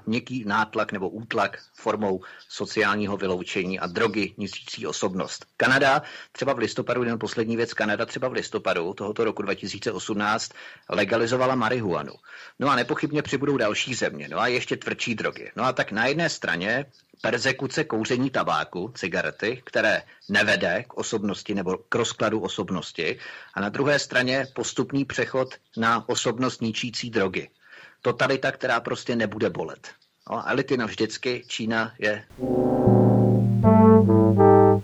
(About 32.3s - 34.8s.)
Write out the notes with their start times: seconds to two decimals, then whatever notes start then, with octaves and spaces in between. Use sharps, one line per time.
32.41 D2 B2 C4
32.86 A#2 G3
33.63 G#2 G3 A3
34.07 A2
34.37 D#4 G4 A4